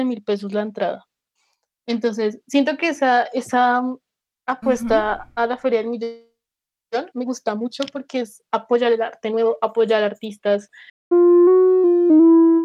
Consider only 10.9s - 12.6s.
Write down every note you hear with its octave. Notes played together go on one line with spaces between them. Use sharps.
F4
F#4
F4
D#4
E4